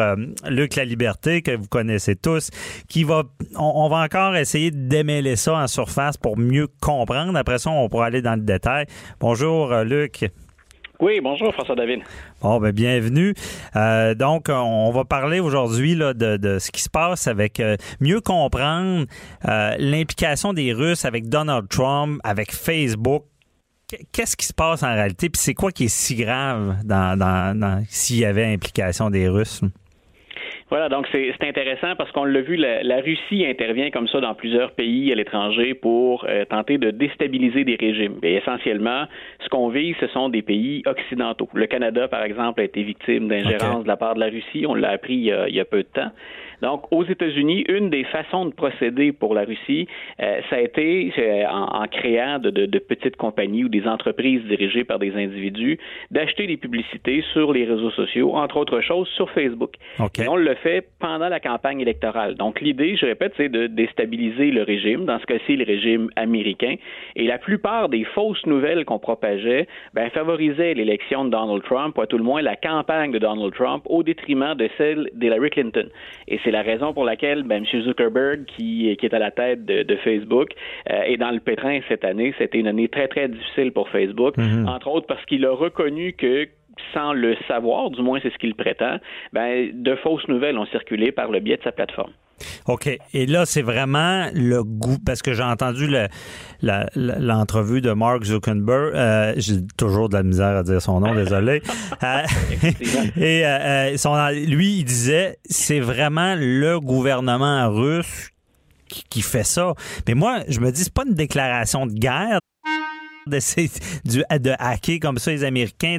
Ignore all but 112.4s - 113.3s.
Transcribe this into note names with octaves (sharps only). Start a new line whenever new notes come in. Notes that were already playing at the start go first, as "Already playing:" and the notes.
D#4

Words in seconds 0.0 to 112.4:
euh, Luc La Liberté, que vous connaissez tous, qui va, on, va encore essayer de démêler ça en surface pour mieux comprendre. Après ça, on pourra aller dans le détail. Bonjour, euh, Luc. Oui, bonjour François David. Bon, ben bienvenue. Euh, donc, on va parler aujourd'hui de, de, ce qui se passe avec euh, mieux comprendre euh, l'implication des Russes avec Donald Trump, avec Facebook. Qu'est-ce qui se passe en réalité? Puis c'est quoi qui est si grave dans s'il y avait implication des Russes? Voilà, donc c'est intéressant parce qu'on l'a vu, la, Russie intervient comme ça dans plusieurs pays à l'étranger pour euh, tenter de déstabiliser des régimes. Et essentiellement, ce qu'on vise, ce sont des pays occidentaux. Le Canada, par exemple, a été victime d'ingérence de la part de la Russie. On l'a appris il y, a, peu de temps. Donc, aux États-Unis, une des façons de procéder pour la Russie, euh, ça a été euh, en, créant de, de, petites compagnies ou des entreprises dirigées par des individus, d'acheter des publicités sur les réseaux sociaux, entre autres choses sur Facebook. Et on le fait pendant la campagne électorale. Donc, l'idée, je répète, c'est de déstabiliser le régime, dans ce cas-ci, le régime américain. Et la plupart des fausses nouvelles qu'on propageait ben, favorisaient l'élection de Donald Trump, ou à tout le moins la campagne de Donald Trump, au détriment de celle d'Hillary Clinton. Et c'est la raison pour laquelle ben, M. Zuckerberg, qui, qui est à la tête de, Facebook, euh, est dans le pétrin cette année. C'était une année très, très difficile pour Facebook, mm-hmm. entre autres parce qu'il a reconnu que sans le savoir, du moins c'est ce qu'il prétend, ben, de fausses nouvelles ont circulé par le biais de sa plateforme. OK. Et là, c'est vraiment le goût, parce que j'ai entendu l'entrevue de Mark Zuckerberg. Euh, j'ai toujours de la misère à dire son nom, désolé. Euh, et euh, son, lui, il disait, c'est vraiment le gouvernement russe qui, fait ça. Mais moi, je me dis, c'est pas une déclaration de guerre